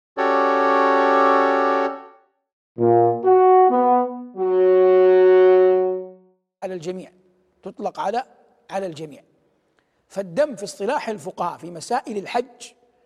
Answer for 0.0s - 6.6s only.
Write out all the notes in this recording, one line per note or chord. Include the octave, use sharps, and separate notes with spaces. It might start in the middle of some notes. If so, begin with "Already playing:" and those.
C#4 F#4 G4 A4 C#5 D5
A#2
F#4
B3
F#3 F#4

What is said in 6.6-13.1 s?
على الجميع تطلق على على الجميع. فالدم في اصطلاح الفقهاء في مسائل الحج